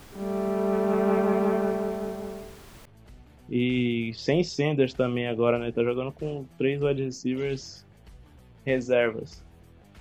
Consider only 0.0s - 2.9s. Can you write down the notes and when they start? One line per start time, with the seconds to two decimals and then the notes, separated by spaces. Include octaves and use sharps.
0.17 G3 A3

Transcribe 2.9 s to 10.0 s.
E sem Sanders também agora, né? Tá jogando com três wide receivers reservas.